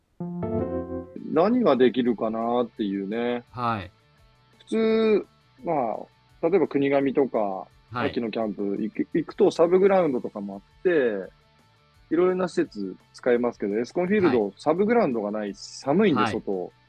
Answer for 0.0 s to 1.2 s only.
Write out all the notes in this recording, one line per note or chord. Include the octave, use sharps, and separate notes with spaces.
F3
E2 G2 A#3 F4 A4 E5
F2 C4 E4 F#4 C5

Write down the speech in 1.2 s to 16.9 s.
何ができるかなっていうね。はい。普通、まあ、例えば国神とか、秋のキャンプ行く,、行くとサブグラウンドとかもあって、いろいろな施設使えますけど、エスコンフィールド、はい、サブグラウンドがないし、寒いんで、外。